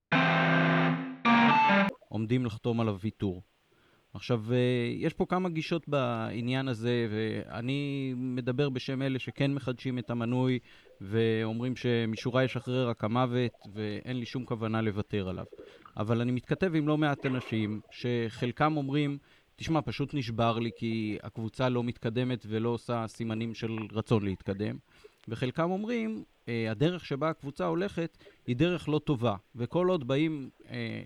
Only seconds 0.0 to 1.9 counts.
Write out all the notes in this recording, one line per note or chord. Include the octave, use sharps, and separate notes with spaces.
E3 C4
C#2 A#3
D3 A5
G3